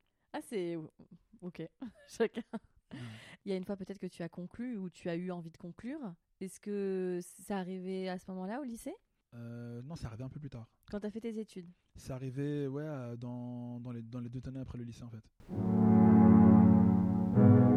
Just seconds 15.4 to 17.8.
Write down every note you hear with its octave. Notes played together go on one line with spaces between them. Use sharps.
F#2 A2
G#2 B2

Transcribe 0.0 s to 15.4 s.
Ah c'est ok. Chacun. Il y a une fois peut-être que tu as conclu ou tu as eu envie de conclure. Est-ce que ça arrivait à ce moment-là au lycée? Euh, non, ça arrivait un peu plus tard. Quand tu as fait tes études? C'est arrivé ouais, dans, dans, les, dans les deux années après le lycée en fait.